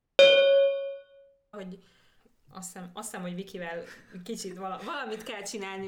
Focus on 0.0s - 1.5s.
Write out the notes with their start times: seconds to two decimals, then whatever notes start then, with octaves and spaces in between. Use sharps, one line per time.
0.19 C#5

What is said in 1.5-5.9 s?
hogy azt hiszem, azt hiszem, hogy Vikivel kicsit vala, valamit kell csinálni,